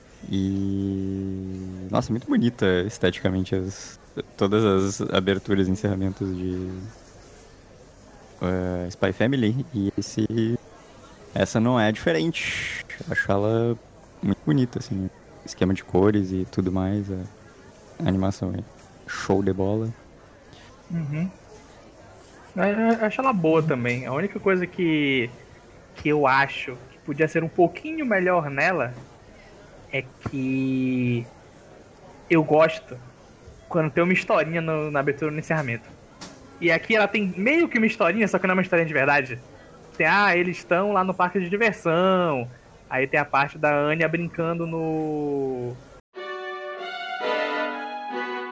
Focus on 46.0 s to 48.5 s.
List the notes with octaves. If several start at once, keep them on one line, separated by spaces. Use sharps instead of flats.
F#4 D5
F5 F#5
B3 D4 A4 B4 D#5 F5
G#5
B3 F#4 B4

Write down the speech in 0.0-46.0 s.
E. Nossa, muito bonita esteticamente as, todas as aberturas e encerramentos de ah, Spy Family. E esse. Essa não é diferente. Acho ela muito bonita, assim. Esquema de cores e tudo mais. A, a animação é show de bola. Uhum. Eu acho ela boa também. A única coisa que, que eu acho que podia ser um pouquinho melhor nela é que eu gosto quando tem uma historinha no- na abertura e no encerramento. E aqui ela tem meio que uma historinha, só que não é uma historinha de verdade. Tem, ah, eles estão lá no parque de diversão. Aí tem a parte da Anya brincando no.